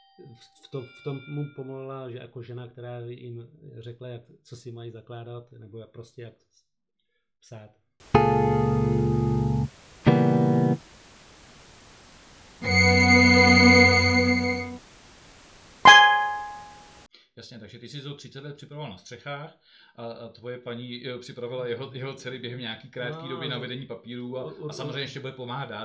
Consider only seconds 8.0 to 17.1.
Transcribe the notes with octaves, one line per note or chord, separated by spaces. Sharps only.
C#2 A#2 F4 G#4 A4
A#2 C#3 E3 G3 A#3 B3
F#2 B3 C7 C#7
G#5 C6